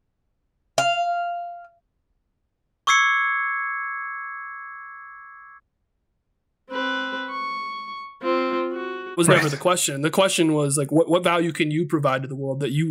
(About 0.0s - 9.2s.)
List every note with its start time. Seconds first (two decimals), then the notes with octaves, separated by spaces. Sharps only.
0.78 F5
2.87 C#6 D6 E6 G#6 C7 C#7
6.70 C4 B4
7.30 C#6
8.22 C4 F4
8.72 F#4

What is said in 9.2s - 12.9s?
was never the question. The question was like what, what value can you provide to the world that you